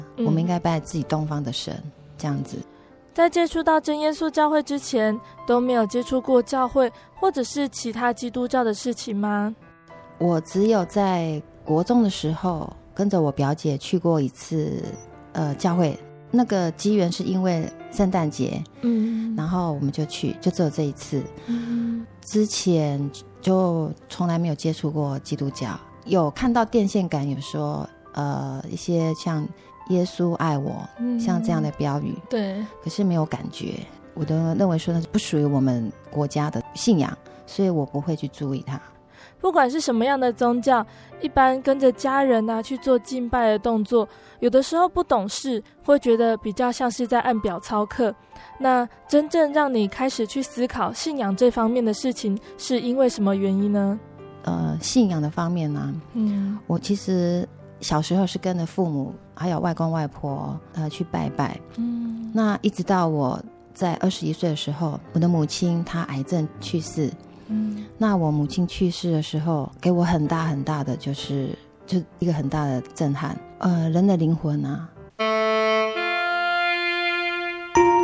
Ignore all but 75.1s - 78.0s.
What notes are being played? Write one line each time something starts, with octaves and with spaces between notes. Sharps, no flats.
A3
F4
F4 A#5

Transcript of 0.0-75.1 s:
我们应该拜自己东方的神，嗯、这样子。在接触到真耶稣教会之前，都没有接触过教会或者是其他基督教的事情吗？我只有在国中的时候跟着我表姐去过一次，呃，教会。那个机缘是因为圣诞节，嗯，然后我们就去，就只有这一次。嗯，之前就从来没有接触过基督教，有看到电线杆有说，呃，一些像。耶稣爱我，像这样的标语，对，可是没有感觉。我都认为说那是不属于我们国家的信仰，所以我不会去注意它。不管是什么样的宗教，一般跟着家人啊去做敬拜的动作，有的时候不懂事，会觉得比较像是在按表操课。那真正让你开始去思考信仰这方面的事情，是因为什么原因呢？呃，信仰的方面呢、啊，嗯，我其实。小时候是跟着父母还有外公外婆呃去拜拜，嗯，那一直到我在二十一岁的时候，我的母亲她癌症去世，嗯，那我母亲去世的时候，给我很大很大的就是就一个很大的震撼，呃，人的灵魂啊，